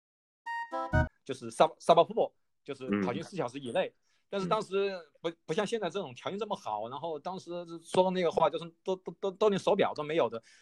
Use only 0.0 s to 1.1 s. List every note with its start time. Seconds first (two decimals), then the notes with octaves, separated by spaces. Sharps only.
0.46 A#5
0.72 C4 E4
0.93 F1 D#2 B2 D#4 F#5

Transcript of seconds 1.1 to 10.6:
就是沙沙巴瀑布，就是跑进四小时以内。但是当时不不像现在这种条件这么好，然后当时说的那个话就是都都都都连手表都没有的。